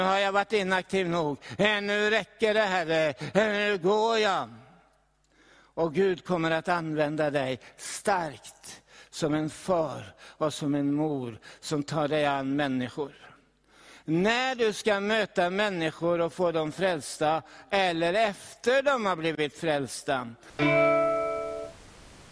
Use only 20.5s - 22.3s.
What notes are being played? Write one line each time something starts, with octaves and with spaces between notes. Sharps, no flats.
D3 E4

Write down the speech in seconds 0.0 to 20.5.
har jag varit inaktiv nog, eh, nu räcker räcker det Herre, nu går jag. Och Gud kommer att använda dig starkt som en far och som en mor som tar dig an människor. När du ska möta människor och få dem frälsta, eller efter de har blivit frälsta,